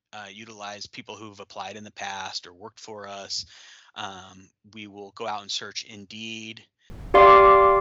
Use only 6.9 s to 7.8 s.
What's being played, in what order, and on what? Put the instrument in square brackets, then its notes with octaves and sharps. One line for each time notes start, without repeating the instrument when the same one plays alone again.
[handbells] G4 D5 F5 C6 D6